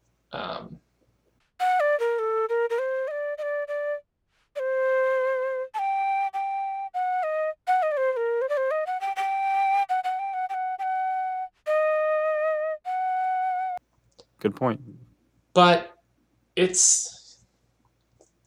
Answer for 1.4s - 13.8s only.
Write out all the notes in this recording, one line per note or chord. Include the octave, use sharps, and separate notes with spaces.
F#5
D5
A#4
A4
A#4
A#4
C5
D#5
D5
D#5
D5
D5
D5
C5
A5
G5
G5
F#5
D#5
F#5
D#5
D5
C5
C5
A#4
C5
D5
C5
D#5
F#5
G5
G5
F#5
F#5
G5
F#5
G5
F#5
G5
F#5
D#5
F#5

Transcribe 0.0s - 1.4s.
Um,